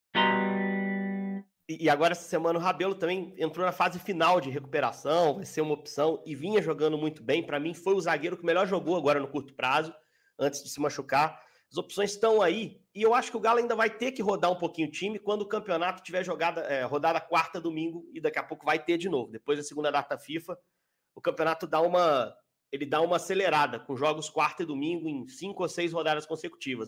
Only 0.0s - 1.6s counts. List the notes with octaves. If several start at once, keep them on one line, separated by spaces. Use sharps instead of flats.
G3 B3 F#4 D#5 A#5 C6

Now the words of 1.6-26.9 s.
E agora, essa semana, o Rabelo também entrou na fase final de recuperação, vai ser uma opção, e vinha jogando muito bem. Para mim, foi o zagueiro que melhor jogou agora no curto prazo, antes de se machucar. As opções estão aí, e eu acho que o Galo ainda vai ter que rodar um pouquinho o time quando o campeonato tiver jogada, é, rodada quarta domingo, e daqui a pouco vai ter de novo. Depois da segunda data FIFA, o campeonato dá uma. Ele dá uma acelerada, com jogos quarta e domingo em cinco ou seis rodadas consecutivas.